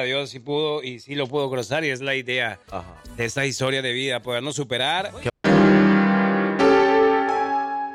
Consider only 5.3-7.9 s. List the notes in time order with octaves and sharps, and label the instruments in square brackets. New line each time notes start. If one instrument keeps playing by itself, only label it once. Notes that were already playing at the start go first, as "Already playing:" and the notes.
[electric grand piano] D#3 E3 G3 C#4 F4
C#4 G4 A4
G#5